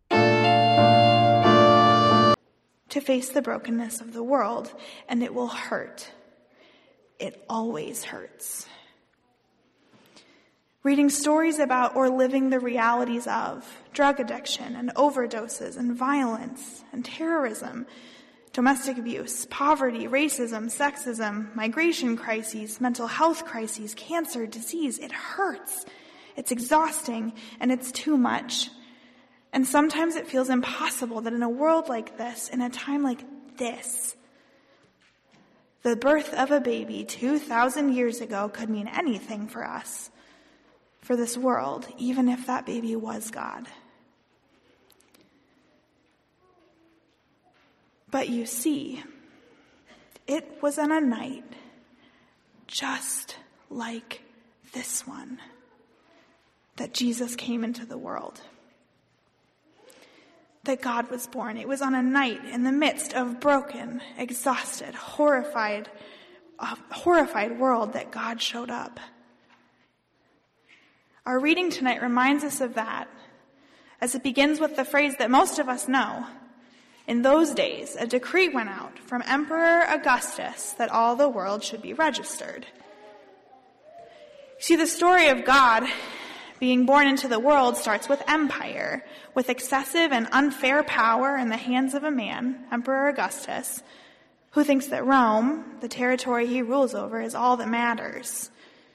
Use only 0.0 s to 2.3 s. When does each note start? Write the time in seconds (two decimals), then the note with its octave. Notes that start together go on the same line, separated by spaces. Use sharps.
0.11 A#2 A3 D4 F4 A4
0.44 F5
0.77 A#2 A3 D4 F4
1.43 A#2 A3 D4 F4 D5
2.10 A#2 A3 D4 F4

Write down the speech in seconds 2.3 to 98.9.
to face the brokenness of the world, and it will hurt. It always hurts. Reading stories about or living the realities of drug addiction and overdoses and violence and terrorism, domestic abuse, poverty, racism, sexism, migration crises, mental health crises, cancer, disease. It hurts. It's exhausting and it's too much. And sometimes it feels impossible that in a world like this, in a time like this, the birth of a baby 2,000 years ago could mean anything for us, for this world, even if that baby was God. But you see, it was on a night just like this one that Jesus came into the world that God was born. It was on a night in the midst of broken, exhausted, horrified, horrified world that God showed up. Our reading tonight reminds us of that as it begins with the phrase that most of us know. In those days, a decree went out from Emperor Augustus that all the world should be registered. See, the story of God being born into the world starts with empire, with excessive and unfair power in the hands of a man, Emperor Augustus, who thinks that Rome, the territory he rules over, is all that matters,